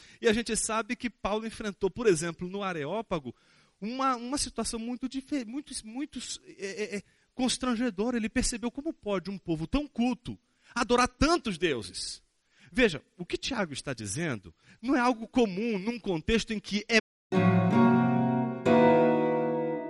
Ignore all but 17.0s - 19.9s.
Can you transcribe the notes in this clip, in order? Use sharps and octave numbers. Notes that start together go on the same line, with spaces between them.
A2 F3 F#3 F#4
C3 A#3 F#4
D#3 A#3 D#4 E4 F#4 B4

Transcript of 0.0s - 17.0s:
E a gente sabe que Paulo enfrentou, por exemplo, no Areópago, uma, uma situação muito, muito, muito é, é, é, constrangedora. Ele percebeu como pode um povo tão culto adorar tantos deuses. Veja, o que Tiago está dizendo não é algo comum num contexto em que é